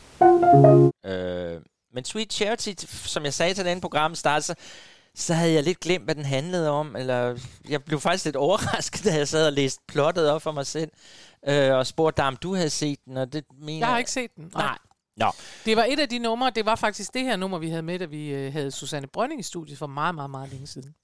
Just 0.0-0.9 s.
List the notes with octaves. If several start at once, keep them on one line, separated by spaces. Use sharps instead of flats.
F4 F#5
F4
F5
C#3
D#5
F4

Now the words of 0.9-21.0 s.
Uh, men Sweet Charity, som jeg sagde til den program start, så så havde jeg lidt glemt, hvad den handlede om. Eller jeg blev faktisk lidt overrasket, da jeg sad og læste plottet op for mig selv. Øh, og spurgte dig, om du havde set den. Og det mener, Jeg har ikke set den. Nej. Nå, Det var et af de numre, det var faktisk det her nummer, vi havde med, da vi øh, havde Susanne Brønding i studiet for meget, meget, meget længe siden.